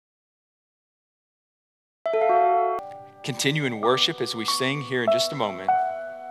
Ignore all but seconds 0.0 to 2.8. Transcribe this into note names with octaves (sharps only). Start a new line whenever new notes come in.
E5
A4
F5
F#4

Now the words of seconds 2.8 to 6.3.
continue in worship, as we sing here in just a moment,